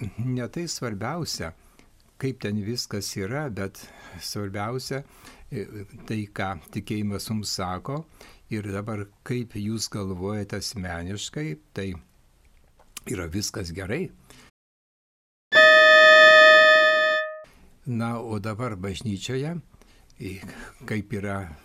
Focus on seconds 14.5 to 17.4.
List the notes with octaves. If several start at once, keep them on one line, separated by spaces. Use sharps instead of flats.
D#5 A6